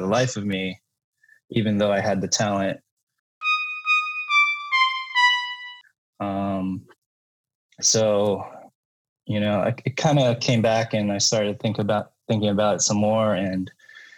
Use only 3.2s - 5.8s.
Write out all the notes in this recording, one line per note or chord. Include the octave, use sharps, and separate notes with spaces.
D#6
D#6
D6
C6
B5